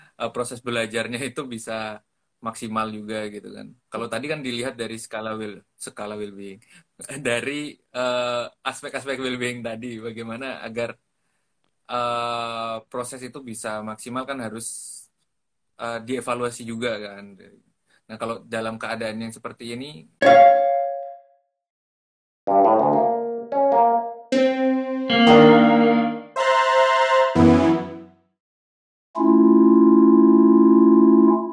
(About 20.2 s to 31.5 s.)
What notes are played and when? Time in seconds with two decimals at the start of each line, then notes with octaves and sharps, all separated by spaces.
20.22 C#5 F5
22.47 G2
22.64 A2
22.79 D2
22.93 A#3
23.52 C#4
23.72 A#3
24.32 C4
25.10 A#3
25.27 D#3 D4 A#4
26.36 C5 E5 A#5 C6 F#6 A6
27.35 F#2 E3 B3 E4
29.16 A3 C#4 E4 F4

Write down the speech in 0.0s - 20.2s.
eh, proses belajarnya itu bisa maksimal juga gitu kan. Kalau tadi kan dilihat dari skala well, skala well-being, dari eh, aspek-aspek well-being tadi, bagaimana agar eh, proses itu bisa maksimal kan harus eh, dievaluasi juga kan. Nah, kalau dalam keadaan yang seperti ini,